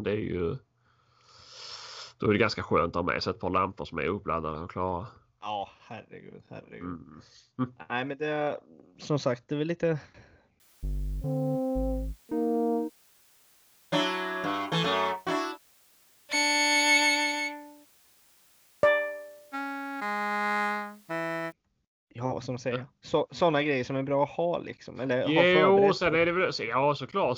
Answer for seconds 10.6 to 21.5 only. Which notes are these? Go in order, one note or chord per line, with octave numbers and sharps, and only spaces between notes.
G1
D3 C4
G#1
A#3 D#4
F#3 D4 E4
G2
E3 A3
F#2 A3
D4 E4 F#4
D4 C#7
D5
C#4
G#3
E3